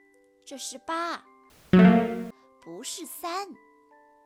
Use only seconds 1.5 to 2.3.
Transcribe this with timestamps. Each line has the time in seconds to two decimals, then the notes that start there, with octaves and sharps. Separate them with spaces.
1.73 F#3
1.79 A3
1.85 A#3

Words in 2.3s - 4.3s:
不是三。